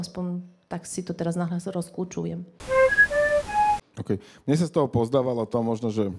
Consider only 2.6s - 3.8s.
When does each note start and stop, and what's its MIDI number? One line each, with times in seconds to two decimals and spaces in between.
2.67 2.84 72
2.88 3.02 92
3.10 3.37 74
3.45 3.71 80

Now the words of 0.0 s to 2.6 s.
Aspoň tak si to teraz nahlas rozklúčujem.